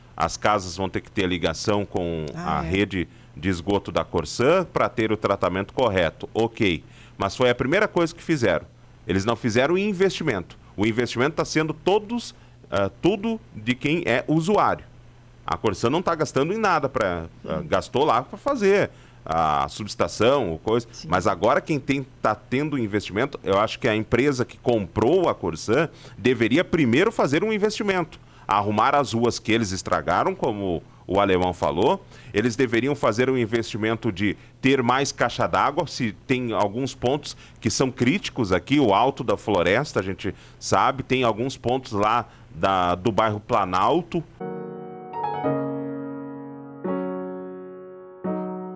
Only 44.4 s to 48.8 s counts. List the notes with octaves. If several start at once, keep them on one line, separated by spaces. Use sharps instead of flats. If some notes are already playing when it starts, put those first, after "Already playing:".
Already playing: D#3 F#3 A#3 F#5
A#5
G#5
F#5
C#3 A#3 C#4 D#5
F#3 C#4
F#3 D#4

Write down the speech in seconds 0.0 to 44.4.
As casas vão ter que ter ligação com ah, a é. rede de esgoto da Corsã para ter o tratamento correto. Ok. Mas foi a primeira coisa que fizeram. Eles não fizeram investimento. O investimento está sendo todos, uh, tudo de quem é usuário. A Corsã não está gastando em nada para uh, gastou lá para fazer a subestação, coisa. Sim. Mas agora quem está tendo investimento, eu acho que a empresa que comprou a Corsã deveria primeiro fazer um investimento, arrumar as ruas que eles estragaram, como o alemão falou. Eles deveriam fazer um investimento de ter mais caixa d'água, se tem alguns pontos que são críticos aqui, o alto da floresta, a gente sabe, tem alguns pontos lá da, do bairro Planalto,